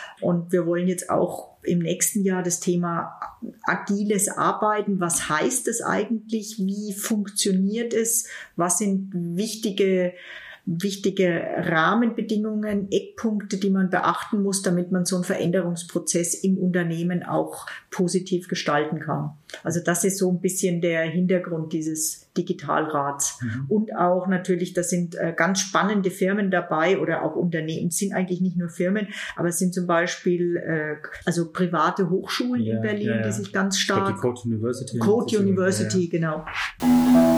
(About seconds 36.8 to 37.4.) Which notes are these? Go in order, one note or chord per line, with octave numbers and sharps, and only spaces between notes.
E2
E2
E4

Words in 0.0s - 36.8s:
Und wir wollen jetzt auch im nächsten Jahr das Thema agiles Arbeiten. Was heißt es eigentlich? Wie funktioniert es? Was sind wichtige wichtige Rahmenbedingungen, Eckpunkte, die man beachten muss, damit man so einen Veränderungsprozess im Unternehmen auch positiv gestalten kann. Also das ist so ein bisschen der Hintergrund dieses Digitalrats. Mhm. Und auch natürlich, da sind äh, ganz spannende Firmen dabei oder auch Unternehmen, es sind eigentlich nicht nur Firmen, aber es sind zum Beispiel äh, also private Hochschulen ja, in Berlin, ja, ja. die sich ganz stark. Die Code University. Code University, genau.